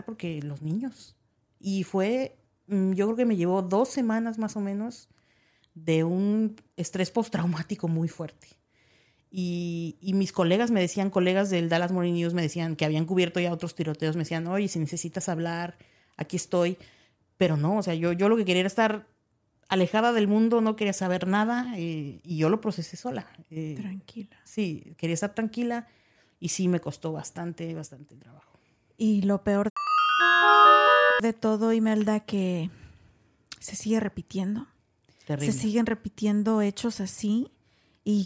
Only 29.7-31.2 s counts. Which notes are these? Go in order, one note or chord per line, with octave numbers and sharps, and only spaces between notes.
D6
D#6
F6
F#6
F4 G#6
G#4
F6
D#6
D5
B4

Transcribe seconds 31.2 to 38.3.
de todo, Imelda, que se sigue repitiendo. Se siguen repitiendo hechos así. Y